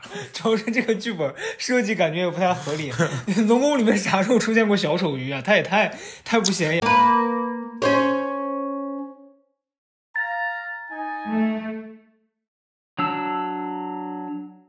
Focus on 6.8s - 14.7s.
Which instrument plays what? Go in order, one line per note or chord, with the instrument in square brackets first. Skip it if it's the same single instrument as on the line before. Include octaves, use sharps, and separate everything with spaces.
[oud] A#3 B4
C#4 C5 C#5
[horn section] F5 A#5 [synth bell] A6
[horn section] D#4 G#5
[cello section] A3
[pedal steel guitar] F#3 D4 E6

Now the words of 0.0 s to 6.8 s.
主要是这个剧本设计感觉也不太合理。龙宫里面啥时候出现过小丑鱼啊？他也太太不显眼。